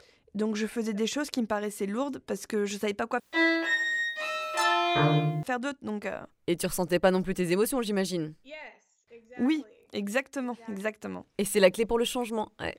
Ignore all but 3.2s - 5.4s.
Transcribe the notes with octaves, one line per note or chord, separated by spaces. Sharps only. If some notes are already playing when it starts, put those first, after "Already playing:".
E4
A#6
D#5 E6
F4 A5 E6 A6
D3 D#3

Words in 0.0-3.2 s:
Donc je faisais des choses qui me paraissaient lourdes parce que je savais pas quoi